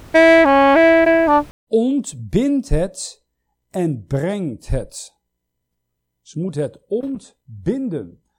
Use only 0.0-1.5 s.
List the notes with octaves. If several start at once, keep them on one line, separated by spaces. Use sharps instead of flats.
E4
C#4
E4
E4
D4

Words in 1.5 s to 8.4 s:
ontbindt het en brengt het. Ze moeten het ontbinden.